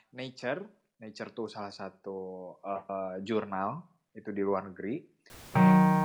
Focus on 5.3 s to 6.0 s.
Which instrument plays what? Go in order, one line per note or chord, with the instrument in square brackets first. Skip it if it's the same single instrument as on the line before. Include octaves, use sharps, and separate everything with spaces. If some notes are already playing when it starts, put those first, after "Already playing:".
[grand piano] D#3 [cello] F#3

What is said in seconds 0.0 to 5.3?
Nature, Nature tuh salah satu uh, uh, jurnal itu di luar negeri